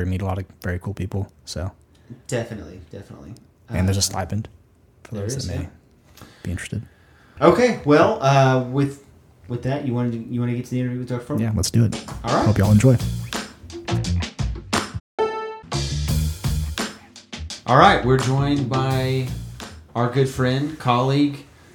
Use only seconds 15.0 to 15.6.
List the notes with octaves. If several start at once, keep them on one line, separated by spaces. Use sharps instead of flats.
A4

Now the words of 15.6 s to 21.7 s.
All right, we're joined by our good friend, colleague,